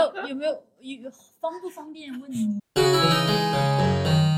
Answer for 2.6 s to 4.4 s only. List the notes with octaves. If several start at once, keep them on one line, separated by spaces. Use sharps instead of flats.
C#3 F#4
E4
E3
D#4
G#3
C#3
F#2
D#3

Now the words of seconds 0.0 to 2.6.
有 有没有有方不方便问你